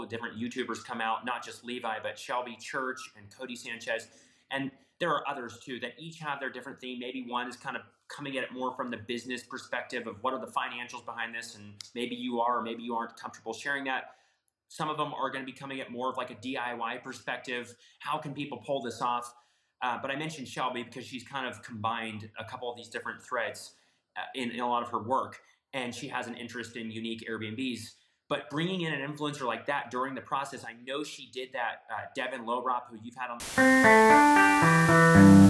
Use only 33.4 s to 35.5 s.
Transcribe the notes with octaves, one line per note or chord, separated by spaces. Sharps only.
C4
A3
D4
G4
E3
E3
G2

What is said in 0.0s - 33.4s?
of different youtubers come out not just levi but shelby church and Codie sanchez and there are others too that each have their different theme. Maybe one is kind of coming at it more from the business perspective of what are the financials behind this, and maybe you are or maybe you aren't comfortable sharing that. Some of them are going to be coming at more of like a DIY perspective. How can people pull this off? Uh, but I mentioned Shelby because she's kind of combined a couple of these different threads uh, in, in a lot of her work, and she has an interest in unique Airbnbs. But bringing in an influencer like that during the process, I know she did that. Uh, Devin Lorop, who you've had on